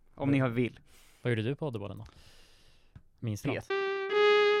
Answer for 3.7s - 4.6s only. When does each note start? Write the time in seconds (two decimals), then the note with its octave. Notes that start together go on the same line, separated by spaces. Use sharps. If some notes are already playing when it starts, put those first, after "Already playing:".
Already playing: G4
4.13 G#4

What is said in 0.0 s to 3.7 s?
om ni har vill. Vad gjorde du på Oddebollen då? Minns du något?